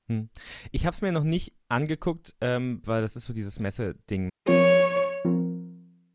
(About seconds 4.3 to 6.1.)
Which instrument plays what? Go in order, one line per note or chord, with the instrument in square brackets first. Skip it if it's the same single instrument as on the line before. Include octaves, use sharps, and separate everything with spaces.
[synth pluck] F3 C4 F4 A#4 [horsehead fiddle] C#5
[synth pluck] F3 C4 F4 A#4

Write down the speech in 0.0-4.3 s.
Hm. Ich habe es mir noch nicht angeguckt, ähm, weil das ist so dieses Messe-Ding.